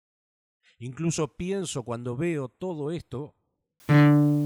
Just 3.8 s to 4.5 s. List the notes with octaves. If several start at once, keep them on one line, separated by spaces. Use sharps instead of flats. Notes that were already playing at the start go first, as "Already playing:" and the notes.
D3